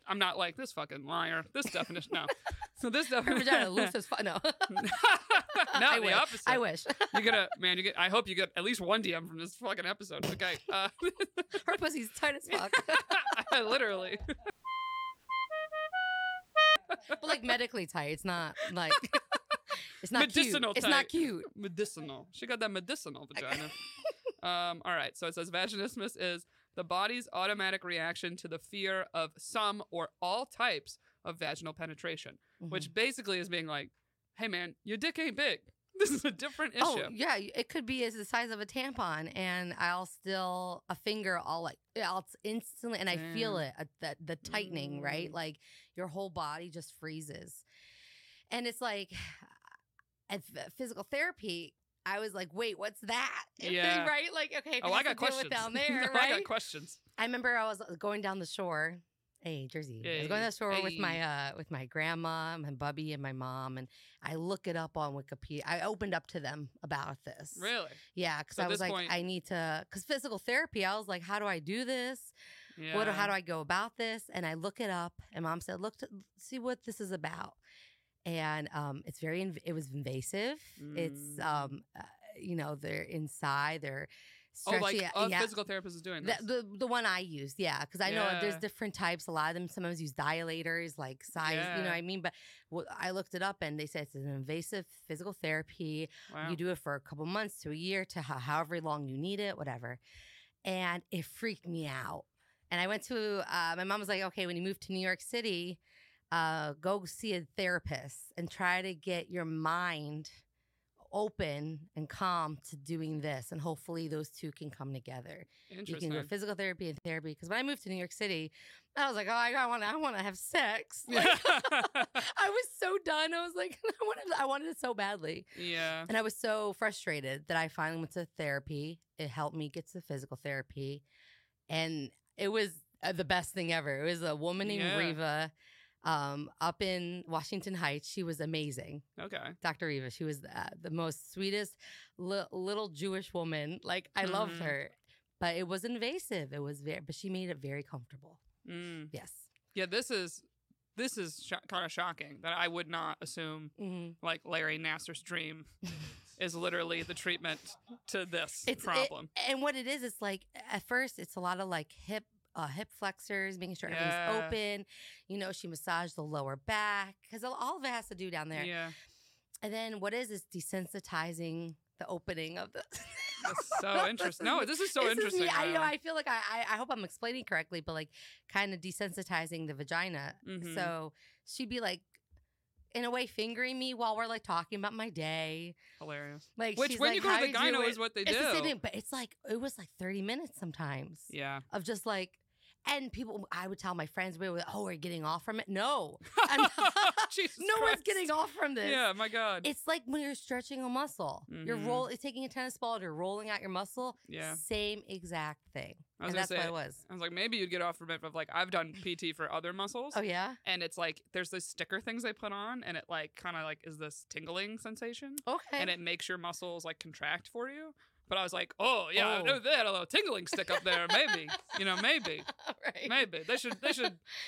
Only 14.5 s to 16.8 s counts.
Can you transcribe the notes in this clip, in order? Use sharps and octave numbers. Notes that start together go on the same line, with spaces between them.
C6
C6
D#5
D#5
F#5
D#5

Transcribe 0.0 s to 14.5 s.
I'm not like this fucking liar. This definition. No. So this definition. vagina loose as fuck. No. no, I the wish. opposite. I wish. You're gonna, man. You get. I hope you get at least one DM from this fucking episode. Okay. Uh, Her pussy's tight as fuck. literally.